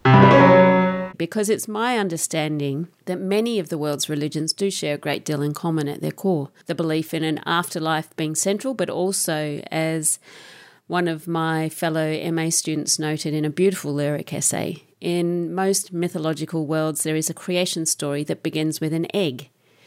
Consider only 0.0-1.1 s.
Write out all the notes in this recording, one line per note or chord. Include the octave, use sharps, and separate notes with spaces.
C3
G2
G3
C#4
F#3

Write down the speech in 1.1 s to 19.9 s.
because it's my understanding that many of the world's religions do share a great deal in common at their core. The belief in an afterlife being central, but also as one of my fellow MA students noted in a beautiful lyric essay, in most mythological worlds there is a creation story that begins with an egg